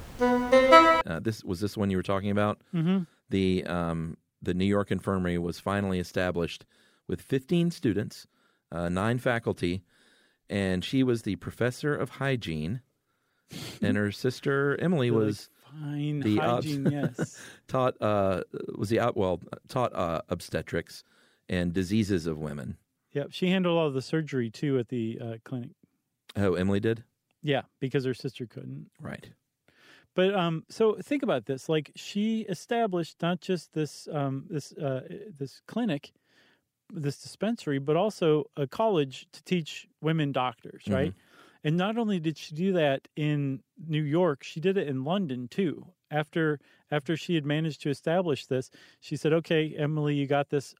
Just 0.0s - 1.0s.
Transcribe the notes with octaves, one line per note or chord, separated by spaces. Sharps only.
B3
C4
E4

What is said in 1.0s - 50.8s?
Uh, this was this one you were talking about. Mm-hmm. The um, the New York Infirmary was finally established with 15 students, uh, nine faculty, and she was the professor of hygiene. And her sister Emily was Fine The hygiene, yes. taught uh, was the out well taught uh, obstetrics and diseases of women. Yep, she handled all the surgery too at the uh, clinic. Oh, Emily did Yeah, because her sister couldn't. right. But um, so think about this: like she established not just this um, this uh, this clinic, this dispensary, but also a college to teach women doctors, Mm-hmm. And not only did she do that in New York, she did it in London too. After after she had managed to establish this, she said, "Okay, Emily, you got this.